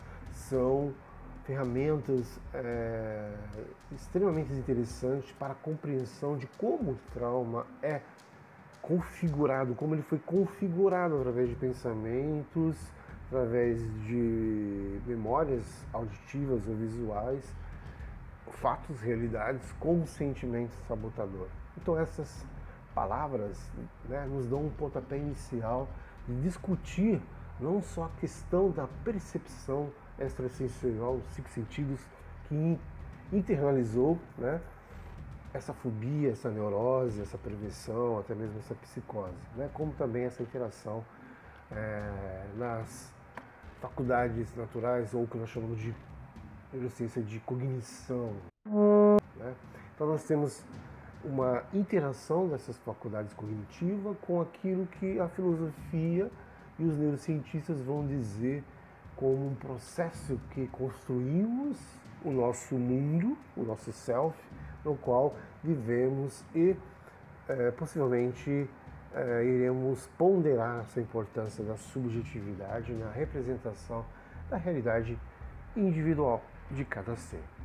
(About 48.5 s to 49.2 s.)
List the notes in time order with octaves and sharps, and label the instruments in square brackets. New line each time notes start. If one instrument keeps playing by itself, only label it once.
[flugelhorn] G#3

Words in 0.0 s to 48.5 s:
são ferramentas é, extremamente interessantes para a compreensão de como o trauma é configurado, como ele foi configurado através de pensamentos, através de memórias auditivas ou visuais, fatos, realidades com sentimento sabotador. Então essas palavras né, nos dão um pontapé inicial de discutir não só a questão da percepção extrasensorial, os cinco sentidos, que internalizou né, essa fobia, essa neurose, essa prevenção, até mesmo essa psicose, né, como também essa interação é, nas faculdades naturais ou o que nós chamamos de neurociência de cognição.